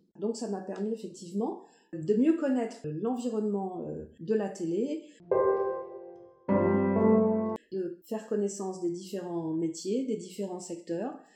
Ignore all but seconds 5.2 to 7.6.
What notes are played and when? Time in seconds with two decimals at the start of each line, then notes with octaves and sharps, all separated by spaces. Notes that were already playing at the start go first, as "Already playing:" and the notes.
Already playing: F3
5.31 G4 C5
6.48 G2 F3 G3 C4
6.96 A3